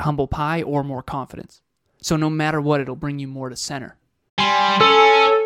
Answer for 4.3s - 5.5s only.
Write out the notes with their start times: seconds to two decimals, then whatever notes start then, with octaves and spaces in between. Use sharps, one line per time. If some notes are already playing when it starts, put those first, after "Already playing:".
4.38 G3 G#5 C6
4.81 C#4 A4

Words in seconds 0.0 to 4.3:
humble pie or more confidence. So no matter what, it'll bring you more to center.